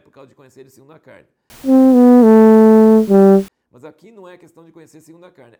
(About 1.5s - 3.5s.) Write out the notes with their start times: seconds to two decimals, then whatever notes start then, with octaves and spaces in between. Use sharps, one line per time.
1.66 C4
1.94 B3
2.23 A3
3.09 G3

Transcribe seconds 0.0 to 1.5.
por causa de conhecer a carne.